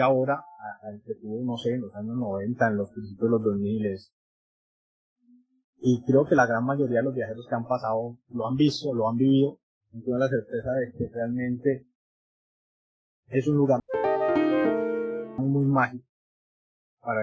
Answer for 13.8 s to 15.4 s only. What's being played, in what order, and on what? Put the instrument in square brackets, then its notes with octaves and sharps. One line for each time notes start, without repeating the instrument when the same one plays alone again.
[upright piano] A4 [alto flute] C5
[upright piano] G4 [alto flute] D#5
[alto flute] D#5
[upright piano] F4
D#4
[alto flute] C5
[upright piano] A3 [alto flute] A#4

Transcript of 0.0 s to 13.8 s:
ahora al que tuvo, no sé, en los años 90, en los principios de los 2000. Y creo que la gran mayoría de los viajeros que han pasado lo han visto, lo han vivido, tengo la certeza de que realmente es un lugar